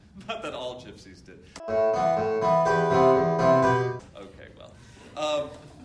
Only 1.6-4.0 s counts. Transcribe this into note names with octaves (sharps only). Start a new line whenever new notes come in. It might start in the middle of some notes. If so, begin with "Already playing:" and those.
Already playing: E4
A2
E3 B3
A2
E3 B3
E2 G4 B4
C3 E3 B3
E2
C3 E3 B3
B2 G4 B4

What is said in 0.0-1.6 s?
Not that all gypsies did.